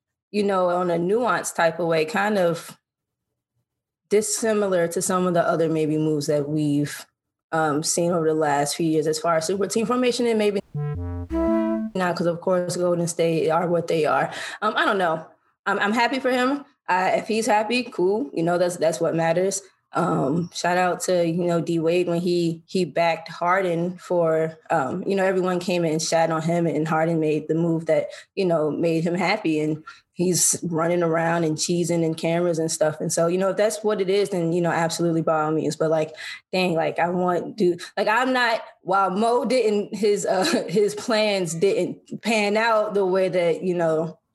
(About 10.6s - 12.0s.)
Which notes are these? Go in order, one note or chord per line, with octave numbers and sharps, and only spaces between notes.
D3
F2
C2 E4
A3